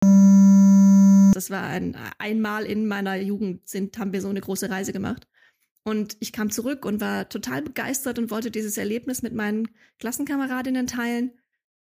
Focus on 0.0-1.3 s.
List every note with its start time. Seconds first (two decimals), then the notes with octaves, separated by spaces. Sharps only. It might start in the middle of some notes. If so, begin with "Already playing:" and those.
0.02 G3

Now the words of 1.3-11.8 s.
Das war ein einmal in meiner Jugend sind, haben wir so eine große Reise gemacht. Und ich kam zurück und war total begeistert und wollte dieses Erlebnis mit meinen Klassenkameradinnen teilen.